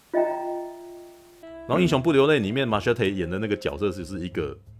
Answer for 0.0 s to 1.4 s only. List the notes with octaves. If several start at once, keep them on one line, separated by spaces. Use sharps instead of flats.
F4 D#5 E5 G5 A#5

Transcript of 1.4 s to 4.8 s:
然后英雄不流泪里面 Machete 演的那个角色就是一个